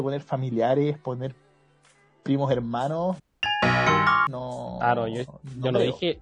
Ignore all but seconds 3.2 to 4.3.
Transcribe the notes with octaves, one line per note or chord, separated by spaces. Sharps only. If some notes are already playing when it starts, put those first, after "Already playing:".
G#5 G#6 A6 F7
B1
G2 D#3 C6 E6 C#7
C#6 D6 F6 A#6